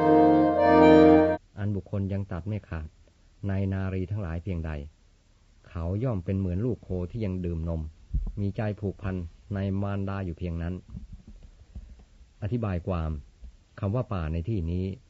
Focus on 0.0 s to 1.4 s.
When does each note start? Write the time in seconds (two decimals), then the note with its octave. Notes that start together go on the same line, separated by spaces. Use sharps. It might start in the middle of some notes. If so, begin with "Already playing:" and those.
Already playing: F2 D#3 A#3 D#4 C5
0.56 F2 D#3 A#3 D#4 D5
0.81 G5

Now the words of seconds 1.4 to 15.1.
อันบุคคลยังตัดไม่ขาดในนารีทั้งหลายเพียงใดเขาย่อมเป็นเหมือนลูกโคที่ยังดื่มนมมีใจผูกพันในมารดาอยู่เพียงนั้นอธิบายความคำว่าป่าในที่นี้